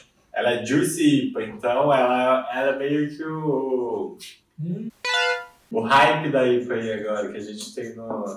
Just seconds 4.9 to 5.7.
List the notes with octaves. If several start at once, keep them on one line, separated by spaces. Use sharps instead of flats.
B4 F5 A5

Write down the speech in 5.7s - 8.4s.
o hype da IPA aí agora, que a gente tem no.